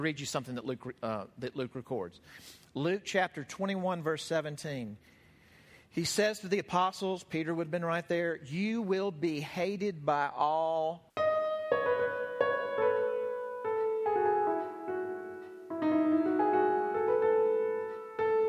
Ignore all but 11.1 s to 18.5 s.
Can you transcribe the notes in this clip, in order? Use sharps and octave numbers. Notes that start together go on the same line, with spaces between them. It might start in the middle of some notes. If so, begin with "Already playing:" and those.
D#5
C#5
B4
B4
C#5
A4
B4
A4
G#4
F#4
G#4
E4
F#4
E4
D#4
E4
E4
F#4
G#4
F#4
A4
B4
A4
A4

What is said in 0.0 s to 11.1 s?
read you something that Luke, uh, that Luke records. Luke chapter 21, verse 17. He says to the apostles, Peter would have been right there, You will be hated by all